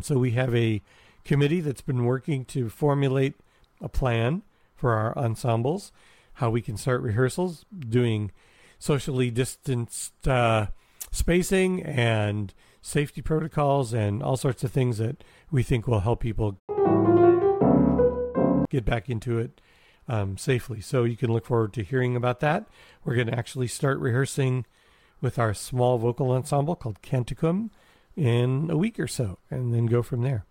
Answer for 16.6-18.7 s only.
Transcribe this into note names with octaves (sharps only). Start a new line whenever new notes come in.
G#4
G4
A2 E3 G3 F#4
F4
F4
F#4
G4
D2 C#3 F#3 B3 A4
B4
D2 C#3 F#3 B3 C5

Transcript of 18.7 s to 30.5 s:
get back into it um, safely. So you can look forward to hearing about that. We're going to actually start rehearsing with our small vocal ensemble called Canticum in a week or so and then go from there.